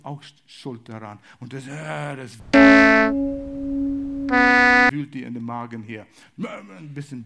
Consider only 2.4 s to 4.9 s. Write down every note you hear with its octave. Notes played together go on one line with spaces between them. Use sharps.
A3 C#4
B3